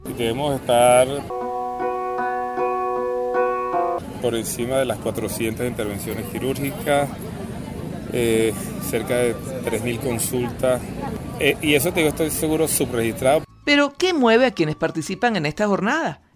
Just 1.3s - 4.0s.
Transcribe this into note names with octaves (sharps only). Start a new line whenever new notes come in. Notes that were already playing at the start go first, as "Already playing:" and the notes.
Already playing: F#4 B4
B3
F#4 B4
B3
F#4 B4
B3
F#4 B4
F3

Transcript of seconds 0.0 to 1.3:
Debemos estar